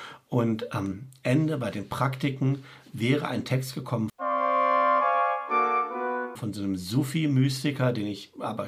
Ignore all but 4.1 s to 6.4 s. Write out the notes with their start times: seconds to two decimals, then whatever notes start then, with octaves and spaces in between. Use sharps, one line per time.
4.21 C4 C5 D5 F5 C6 C#6
5.01 C5 D5 F5 G#5 C#6
5.50 A#3 D4 F#4 A4 D6
5.91 B3 F4 F#4 B4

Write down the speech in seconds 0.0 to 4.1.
Und am Ende bei den Praktiken wäre ein Text gekommen